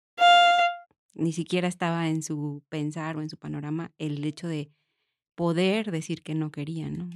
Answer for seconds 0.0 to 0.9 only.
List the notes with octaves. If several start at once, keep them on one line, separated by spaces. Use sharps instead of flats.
F5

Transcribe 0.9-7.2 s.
ni siquiera estaba en su pensar o en su panorama el hecho de poder decir que no querían, ¿no?